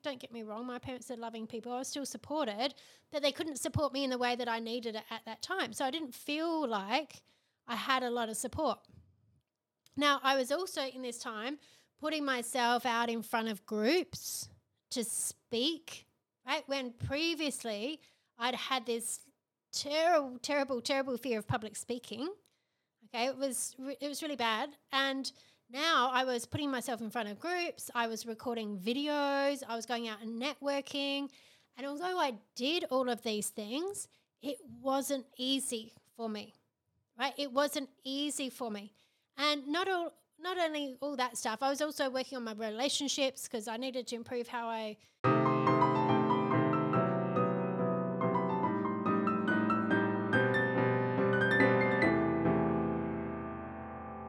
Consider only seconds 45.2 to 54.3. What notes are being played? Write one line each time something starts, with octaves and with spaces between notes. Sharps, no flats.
C3 D#3 A3 D#6
C6
C3 D#3 A3 C6
B5
A5
C3 D#3 A3 G5
B5
C3 D#3 A3 C6
E6
C3 F#3 B3 E4 E6
C3 F#3 B3 E4 D#6
C3 F#3 B3 E4
C3 F#3 B3 E4 C6
B5
A5
A2 G3 D#4 B5
C6
A2 G3 D#4 D#6
E6
A2 G3 D#4 F#6
E6
A2 G3 D#4 G6
B2 G3 C4 G6
A6
B2 G3 C4
B2 G3 C4
F#6
G6
A6
B2 G3 C4 B6
C7
A6
E2 C3 E3 A3 B6
E2 C3 E3 A3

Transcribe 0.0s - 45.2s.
Don't get me wrong. My parents are loving people. I was still supported, but they couldn't support me in the way that I needed it at that time. So I didn't feel like I had a lot of support. Now, I was also in this time putting myself out in front of groups to speak, right? When previously I'd had this terrible, terrible, terrible fear of public speaking. Okay, it was it was really bad, and now I was putting myself in front of groups. I was recording videos. I was going out and networking, and although I did all of these things, it wasn't easy for me. Right? It wasn't easy for me, and not all not only all that stuff, I was also working on my relationships because I needed to improve how I,